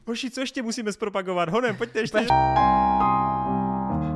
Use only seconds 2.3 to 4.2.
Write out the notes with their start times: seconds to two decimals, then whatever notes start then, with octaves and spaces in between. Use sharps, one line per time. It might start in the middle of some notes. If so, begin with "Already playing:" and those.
Already playing: C2 G5 A#5
2.56 C3 G3 G#5 C6
3.00 C2 C6 D#6
3.45 C3 G3
3.90 D#2